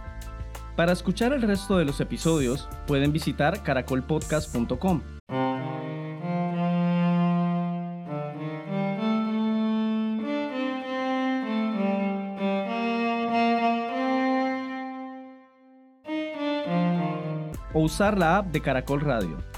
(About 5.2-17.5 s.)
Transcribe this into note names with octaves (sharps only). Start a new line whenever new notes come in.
C3
D#3
F3
F3
D3
D#3
G3
A3
A3
D4
C4
C4
A3
G3
G3
A#3
A#3
A#3
C4
D#4
D4
F3
D#3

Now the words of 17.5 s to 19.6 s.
o usar la app de Caracol Radio.